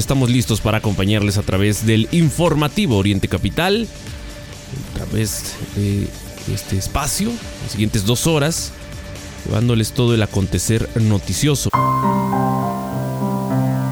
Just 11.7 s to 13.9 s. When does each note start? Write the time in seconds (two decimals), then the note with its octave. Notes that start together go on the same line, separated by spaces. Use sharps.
11.73 C2 C6
12.03 G3 A#5
12.32 C3 G5
12.62 C2 F5
12.92 C2
13.21 G3
13.50 C3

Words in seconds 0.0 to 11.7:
estamos listos para acompañarles a través del informativo Oriente Capital. A través de este espacio, las siguientes dos horas, llevándoles todo el acontecer noticioso,